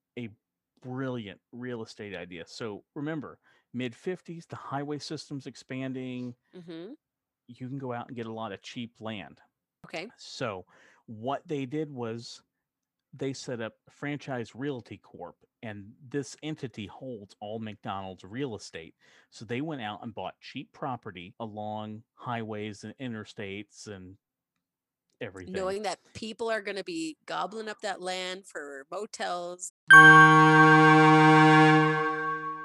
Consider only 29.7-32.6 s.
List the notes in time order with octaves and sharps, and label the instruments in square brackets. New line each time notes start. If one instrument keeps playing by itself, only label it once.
[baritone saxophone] D#3 [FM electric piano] C#6 G6